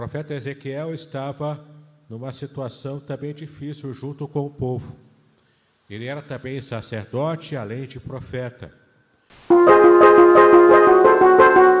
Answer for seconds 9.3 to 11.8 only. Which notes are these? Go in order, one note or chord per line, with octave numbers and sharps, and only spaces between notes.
F4
G#4 C5 D#5
F4
G#4 C5 D#5
F4
G#4 C5 D#5
F4
G#4 C5 D#5
F#4
A4 C5
F#4
A4 C5
F#4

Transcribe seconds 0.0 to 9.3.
profeta Ezequiel estava numa situação também difícil junto com o povo. Ele era também sacerdote, além de profeta.